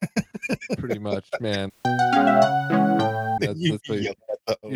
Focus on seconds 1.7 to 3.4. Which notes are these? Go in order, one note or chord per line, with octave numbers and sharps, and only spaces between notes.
B2 G5
F#5
G#3 C#4 F5
E5
C#3 F#5
E3 G#3 C#4
A2 G5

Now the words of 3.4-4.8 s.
That's, You that's what yell at the ocean.